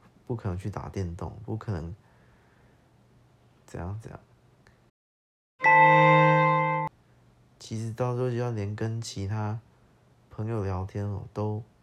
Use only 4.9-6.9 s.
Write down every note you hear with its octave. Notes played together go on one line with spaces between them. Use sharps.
D#3 C5 A5 B6